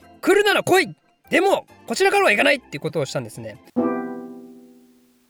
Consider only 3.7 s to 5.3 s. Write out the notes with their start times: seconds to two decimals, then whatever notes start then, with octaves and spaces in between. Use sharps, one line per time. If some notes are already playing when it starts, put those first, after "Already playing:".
3.76 B3 C4 E4 G4